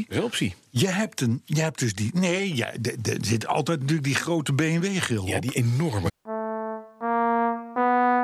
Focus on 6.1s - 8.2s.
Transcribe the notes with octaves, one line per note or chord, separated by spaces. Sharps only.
A3
A#3
B3